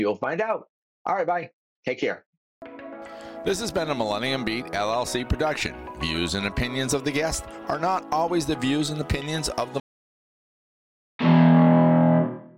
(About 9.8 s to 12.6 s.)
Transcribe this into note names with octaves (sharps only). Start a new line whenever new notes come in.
B2 E3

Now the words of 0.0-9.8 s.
You'll find out. All right. Bye. Take care. This has been a Millennium Beat LLC production. Views and opinions of the guest are not always the views and opinions of the